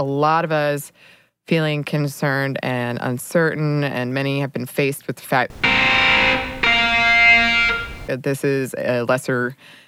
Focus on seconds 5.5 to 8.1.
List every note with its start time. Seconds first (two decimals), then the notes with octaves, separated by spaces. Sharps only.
5.65 C4 A#4
6.64 A#4 F5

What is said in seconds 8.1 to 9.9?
that this is a lesser